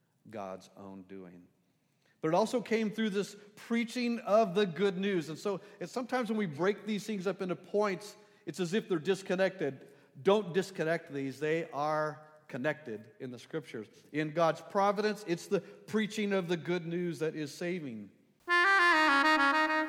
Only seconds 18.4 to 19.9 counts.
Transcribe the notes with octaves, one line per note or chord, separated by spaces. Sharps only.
F4
G4
F4
D#4
C#4
D#4
C#4
D#4
D#4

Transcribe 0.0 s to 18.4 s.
God's own doing. But it also came through this preaching of the good news. And so it's sometimes when we break these things up into points, it's as if they're disconnected. Don't disconnect these, they are connected in the scriptures. In God's providence, it's the preaching of the good news that is saving.